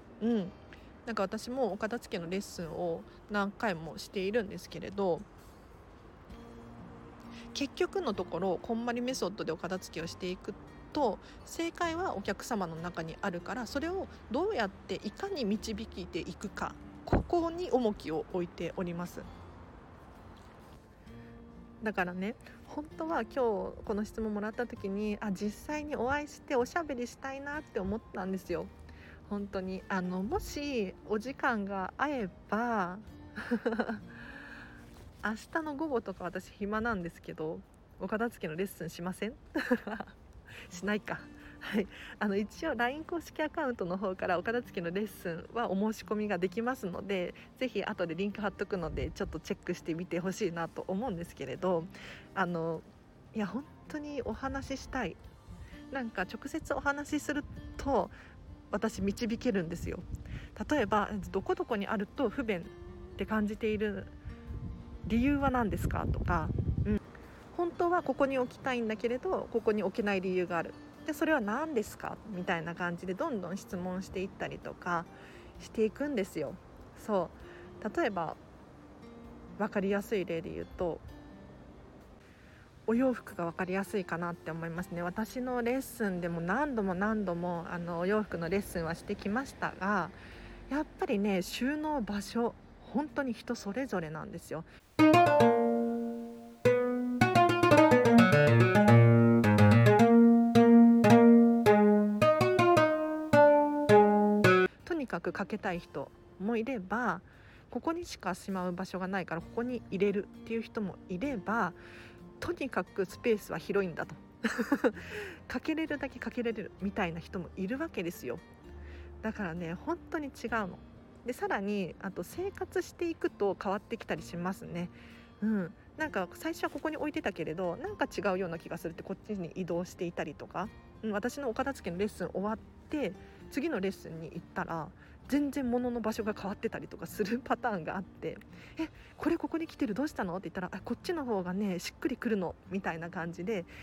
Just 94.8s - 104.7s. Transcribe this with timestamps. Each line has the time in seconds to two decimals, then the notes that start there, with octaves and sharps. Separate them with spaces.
94.99 D#4
95.14 F4
95.26 D4
95.40 A#3
96.65 B3
97.21 F#4
97.35 F4
97.49 F4
97.63 F4
97.71 D4
97.77 D#4
97.91 B3
98.05 A#3
98.18 F#3
98.32 D3
98.47 A#2
98.60 F#3
98.75 G#3
98.88 A#2
99.44 G#2
99.58 G#2
99.71 A#2
99.86 G#3
99.99 A#3
100.55 A#3
101.04 G#3
101.10 A#3
101.66 G#3
102.22 D#4
102.41 F#4
102.59 F4
102.77 D#4
103.33 D4
103.89 G#3
104.44 F#3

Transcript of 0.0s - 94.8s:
うん。なんか私もお片付けのレッスンを何回もしているんですけれど結局のところこんまりメソッドでお片付けをしていくと正解はお客様の中にあるからそれをどうやっていかに導いていくかここに重きを置いております。だからね本当は今日この質問もらった時にあ実際にお会いしておしゃべりしたいなって思ったんですよ。本当に。あのもしお時間が合えば明日の午後とか私暇なんですけどお片付けのレッスンしません？しないか。はい、あの一応 LINE 公式アカウントの方からお片付けのレッスンはお申し込みができますのでぜひ後でリンク貼っとくのでちょっとチェックしてみてほしいなと思うんですけれど あのいや本当にお話ししたい。なんか直接お話しすると私導けるんですよ。例えばどこどこにあると不便って感じている理由は何ですかとか、うん、本当はここに置きたいんだけれどここに置けない理由がある。でそれは何ですか？みたいな感じでどんどん質問していったりとかしていくんですよ。そう。例えば分かりやすい例で言うとお洋服が分かりやすいかなって思いますね。私のレッスンでも何度も何度もあのお洋服のレッスンはしてきましたがやっぱりね収納場所本当に人それぞれなんですよ。